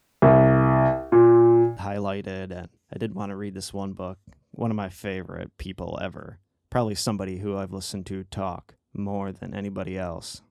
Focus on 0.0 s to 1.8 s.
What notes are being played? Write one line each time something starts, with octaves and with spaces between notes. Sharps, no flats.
C2
A#2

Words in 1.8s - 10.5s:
highlighted and I did want to read this one book, one of my favorite people ever. Probably somebody who I've listened to talk more than anybody else.